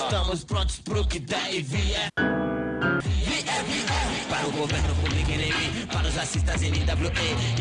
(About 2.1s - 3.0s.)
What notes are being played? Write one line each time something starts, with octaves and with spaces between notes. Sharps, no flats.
D2 C3 D#3 G3 B3 F#6 G#6
C#3 F3 F6 G6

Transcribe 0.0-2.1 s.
Estamos prontos pro que der e vier.